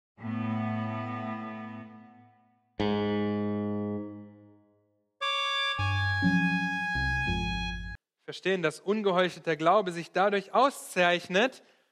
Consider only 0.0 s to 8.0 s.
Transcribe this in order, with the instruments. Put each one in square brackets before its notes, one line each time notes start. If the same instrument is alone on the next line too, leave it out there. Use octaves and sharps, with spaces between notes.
[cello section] A2 B3
[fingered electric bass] G#2
[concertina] C#5 D6
[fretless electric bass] G2 [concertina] G#5
[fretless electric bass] F3 F#3 C#4
C2
G#1 F2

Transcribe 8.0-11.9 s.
verstehen, dass ungeheuchelter Glaube sich dadurch auszeichnet,